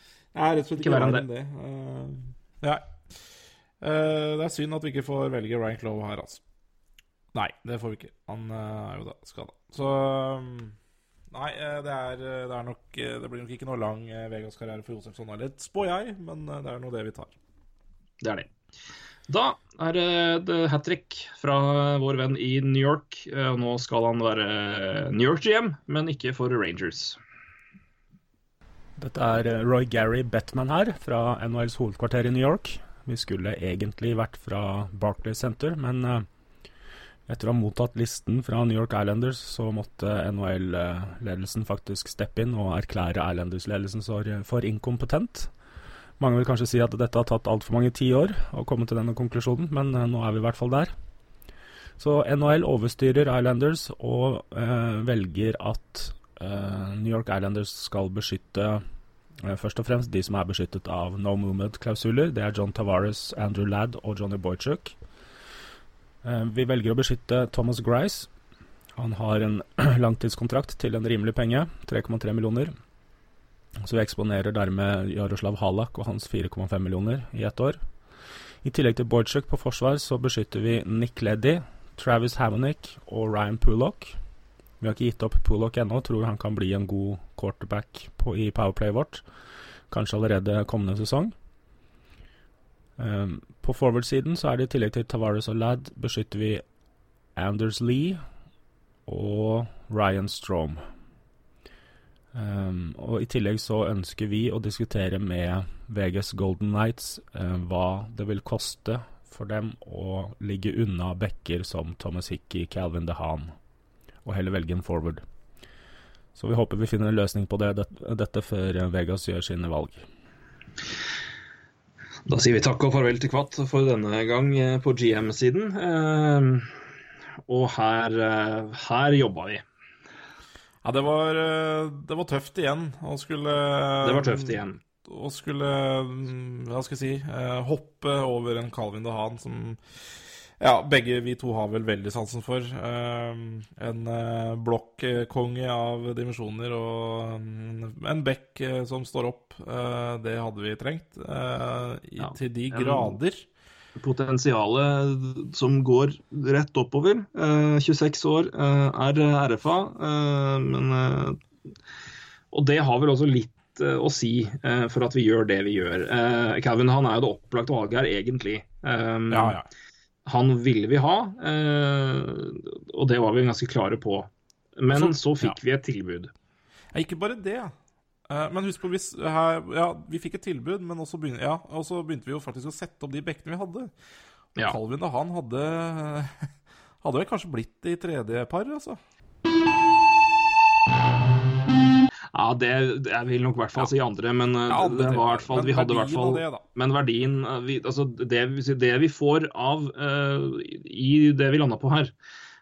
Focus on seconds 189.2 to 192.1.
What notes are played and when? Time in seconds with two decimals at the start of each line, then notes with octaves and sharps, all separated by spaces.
189.45 E4
189.67 A5
190.87 B1
191.21 C3
191.69 C4